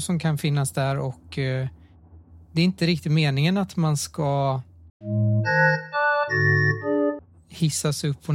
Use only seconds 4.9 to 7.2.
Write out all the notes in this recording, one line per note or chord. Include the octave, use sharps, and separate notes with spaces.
A2 G#3
D#3 C5 A5 F#6 G#6 A#6
D5 A5 D6 F#6
G#2 D3 F#4 A6 A#6
D4 G#4 D5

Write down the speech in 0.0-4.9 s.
som kan finnas där och eh, det är inte riktigt meningen att man ska